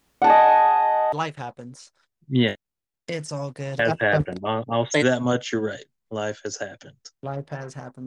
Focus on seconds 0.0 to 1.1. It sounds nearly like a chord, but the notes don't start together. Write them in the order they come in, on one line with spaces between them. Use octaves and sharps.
F#5 A5 G#5 D#5